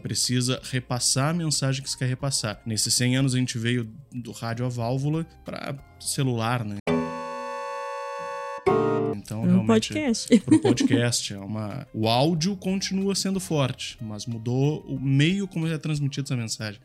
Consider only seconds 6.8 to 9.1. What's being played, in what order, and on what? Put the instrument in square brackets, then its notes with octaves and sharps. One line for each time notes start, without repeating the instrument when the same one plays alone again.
[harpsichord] E2 G5 D6 [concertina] B4 C#5 A5
[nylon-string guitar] A#2 D3 A3 [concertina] D#4 A#4 D#5 [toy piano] G4 [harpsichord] F#5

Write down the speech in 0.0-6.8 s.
precisa repassar a mensagem que se quer repassar. Nesses 100 anos a gente veio do rádio a válvula para celular, né?